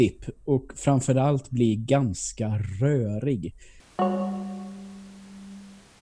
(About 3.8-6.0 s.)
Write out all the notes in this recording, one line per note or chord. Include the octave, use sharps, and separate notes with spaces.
G3 F#4 C#5